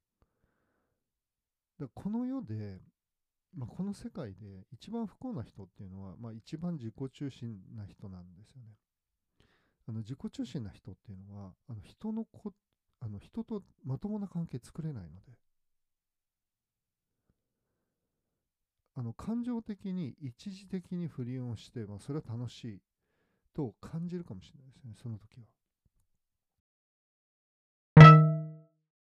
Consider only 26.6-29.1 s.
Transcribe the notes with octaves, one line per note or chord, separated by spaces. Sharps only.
D#3 E5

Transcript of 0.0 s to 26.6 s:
だこの世でまあ、この世界で一番不幸な人っていうのは、まあ、一番自己中心な人なんですよね。あの自己中心な人っていうのはあの人のこあの人とまともな関係作れないのであの感情的に一時的に不倫をして、まあ、それは楽しいと感じるかもしれないですねその時は。